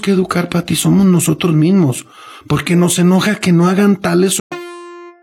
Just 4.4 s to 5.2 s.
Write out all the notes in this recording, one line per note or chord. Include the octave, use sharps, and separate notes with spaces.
F4